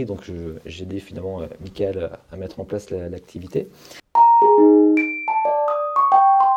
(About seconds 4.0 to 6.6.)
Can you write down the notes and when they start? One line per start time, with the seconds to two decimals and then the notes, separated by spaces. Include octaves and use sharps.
4.15 A#5
4.42 G#4
4.58 D#4
4.97 D7
5.28 A5
5.45 D5
5.68 D#6
5.96 C#6
6.12 G5
6.40 C6